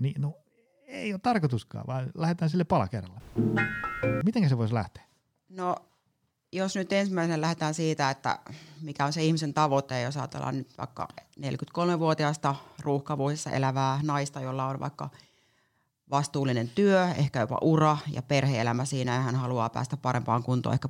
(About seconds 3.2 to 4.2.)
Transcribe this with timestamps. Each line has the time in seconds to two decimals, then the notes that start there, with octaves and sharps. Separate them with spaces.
3.35 A#2 D#3 G#3 A3
3.56 F6 F#6 G#6 A#6 C7 D#7
3.84 E6
4.02 C#2 A#2 C5 D7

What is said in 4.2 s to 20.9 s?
Miten se voisi lähteä? No jos nyt ensimmäisenä lähdetään siitä, että mikä on se ihmisen tavoite, jos ajatellaan nyt vaikka 43-vuotiaasta ruuhkavuosissa elävää naista, jolla on vaikka vastuullinen työ, ehkä jopa ura ja perheelämä siinä ja hän haluaa päästä parempaan kuntoon, ehkä